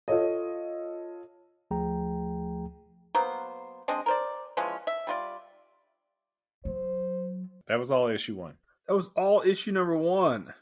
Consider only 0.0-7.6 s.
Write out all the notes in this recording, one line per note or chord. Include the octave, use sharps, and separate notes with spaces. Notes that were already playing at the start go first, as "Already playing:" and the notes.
F4 A4 C#5 D#5
D2 F3 A3 G#4 G5 A#5
F#3 A#3 B3 C5
G#3 C4 D4 D#5
A#4 C5 D5
E3 F3 G#3 C#4
E5
G3 F4 D5
F#3 C5